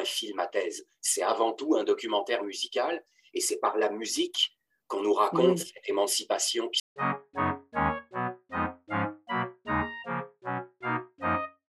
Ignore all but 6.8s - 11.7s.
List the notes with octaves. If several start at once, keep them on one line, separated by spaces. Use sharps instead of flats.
C#3 F#3 A#3 C#4 D#5
F#2 C#3 F#3 B3 D#4 C#5
D#2 D#3 G#3 C#4 C#5
B2 F#3 B3
F2 F3 G#3 B3 D#4 D#5
G#2 F3 G#3 C#4 F5
B2 F#3 A#3 B5
D#2 C#3 G#3 D#4 A#5
C#3 F3 A#3
B2 F#3 C#4
B2 A#3 D#4 F5
F#2 F3 A#3 D#4 D#5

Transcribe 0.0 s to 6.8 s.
film à thèse. C'est avant tout un documentaire musical et c'est par la musique qu'on nous raconte cette émancipation puis